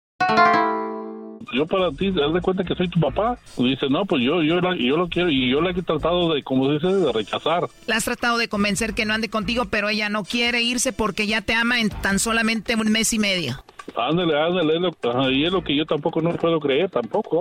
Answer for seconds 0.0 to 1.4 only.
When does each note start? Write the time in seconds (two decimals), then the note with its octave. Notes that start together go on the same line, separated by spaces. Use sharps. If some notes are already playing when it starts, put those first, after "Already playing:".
0.20 F#4
0.29 A3
0.37 F4
0.45 G4
0.53 E4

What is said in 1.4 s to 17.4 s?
yo para ti, haz de cuenta que soy tu papá. Y dice, no, pues yo, yo, la- yo lo quiero y yo la he tratado de, como dice, de rechazar. La has tratado de convencer que no ande contigo, pero ella no quiere irse porque ya te ama en tan solamente un mes y medio. Ándale, ándale, es lo- ajá, y es lo que yo tampoco no puedo creer, tampoco,